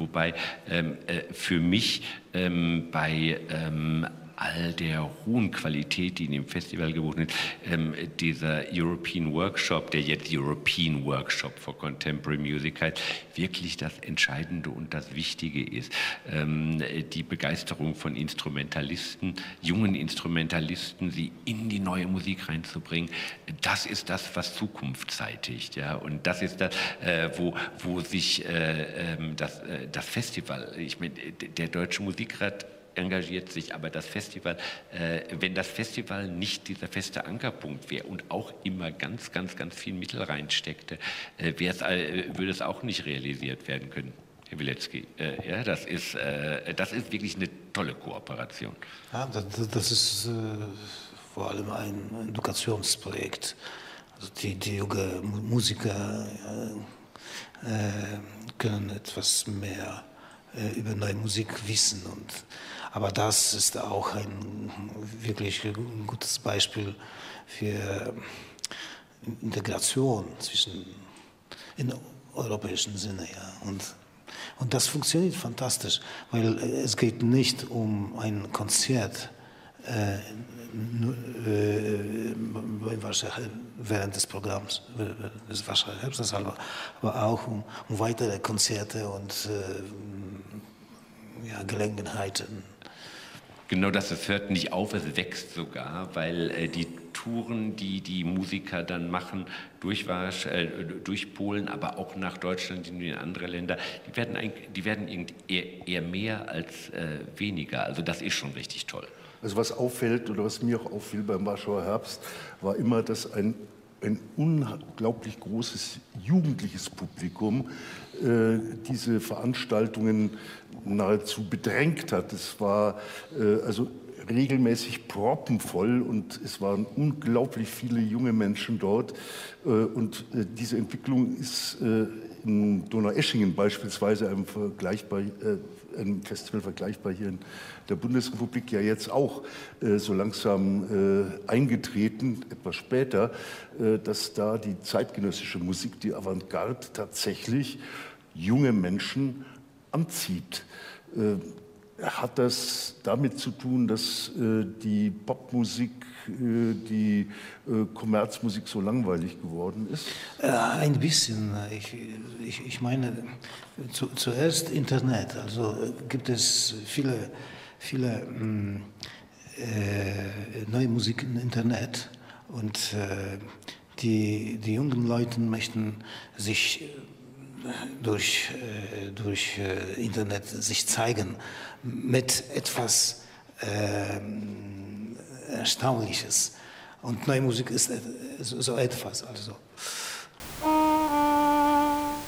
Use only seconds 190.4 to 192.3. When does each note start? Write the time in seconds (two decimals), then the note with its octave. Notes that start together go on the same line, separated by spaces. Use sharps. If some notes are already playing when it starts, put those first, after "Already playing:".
190.62 D#4
191.10 D4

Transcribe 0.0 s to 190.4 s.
Wobei ähm, äh, für mich ähm, bei ähm, all der hohen Qualität, die in dem Festival geboten ist, ähm, dieser European Workshop, der jetzt European Workshop for Contemporary Music heißt, wirklich das Entscheidende und das Wichtige ist. Ähm, die Begeisterung von Instrumentalisten, jungen Instrumentalisten, sie in die neue Musik reinzubringen, das ist das, was Zukunft zeitigt. Ja? Und das ist das, äh, wo, wo sich äh, ähm, das, äh, das Festival, ich meine, der Deutsche Musikrat engagiert sich, aber das Festival, äh, wenn das Festival nicht dieser feste Ankerpunkt wäre und auch immer ganz, ganz, ganz viel Mittel reinsteckte, äh, äh, würde es auch nicht realisiert werden können. Herr Wilecki, äh, ja, das ist, äh, das ist wirklich eine tolle Kooperation. Ja, das, das ist äh, vor allem ein Edukationsprojekt. Also die, die Musiker können etwas mehr über neue Musik wissen und aber das ist auch ein wirklich gutes Beispiel für Integration zwischen in europäischen Sinne. Ja. Und, und das funktioniert fantastisch, weil es geht nicht um ein Konzert äh, äh, während des Programms, des Warschauer Herbstes, aber, auch um, um weitere Konzerte und äh, ja, Gelegenheiten Genau das, es hört nicht auf, es wächst sogar, weil äh, die Touren, die die Musiker dann machen, durch, äh, durch Polen, aber auch nach Deutschland und in andere Länder, die werden, die werden eher, eher mehr als äh, weniger. Also das ist schon richtig toll. Also was auffällt oder was mir auch auffiel beim Warschauer Herbst, war immer, dass ein ein unglaublich großes jugendliches Publikum äh, diese Veranstaltungen nahezu bedrängt hat. Es war äh, also regelmäßig proppenvoll und es waren unglaublich viele junge Menschen dort. Äh, und äh, diese Entwicklung ist äh, in Donaueschingen beispielsweise einem, vergleichbar, äh, einem Festival vergleichbar hier in der Bundesrepublik ja jetzt auch äh, so langsam eingetreten, etwas später, dass da die zeitgenössische Musik, die Avantgarde tatsächlich junge Menschen anzieht. Äh, hat das damit zu tun, dass äh, die Popmusik, äh, die äh, Kommerzmusik so langweilig geworden ist? Äh, ein bisschen. Ich, ich, ich meine, zu, zuerst Internet. Also äh, gibt es viele, viele mm, äh, neue Musik im Internet und die, die jungen Leute möchten sich durch, äh, durch äh, Internet sich zeigen mit etwas äh, Erstaunliches. Und neue Musik ist so etwas. Also.